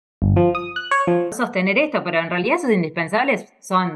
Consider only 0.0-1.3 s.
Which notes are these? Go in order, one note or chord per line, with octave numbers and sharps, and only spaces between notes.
G1
F3
D#6
F#6
C#5
F3